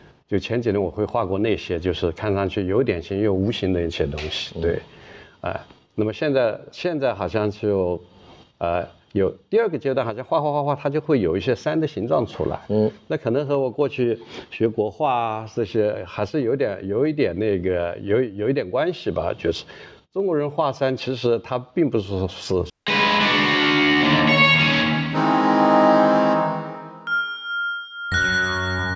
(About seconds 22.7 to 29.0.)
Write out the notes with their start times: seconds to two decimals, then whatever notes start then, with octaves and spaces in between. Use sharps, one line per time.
22.88 G#3 B4
23.21 D4 F#4
24.02 D#2 D3
24.29 C#5
24.55 D#2 C#4
25.13 D#3 E3 G#3 C4 D#4
27.07 F6
28.12 F#2 F#6 A#6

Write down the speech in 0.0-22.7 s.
就前几年我会画过那些，就是看上去有点形又无形的一些东西。对，哎。那么现在现在好像就，呃，有第二个阶段，好像画画画画，它就会有一些山的形状出来。嗯，那可能和我过去学国画啊这些还是有点有一点那个有有一点关系吧。就是中国人画山，其实他并不是是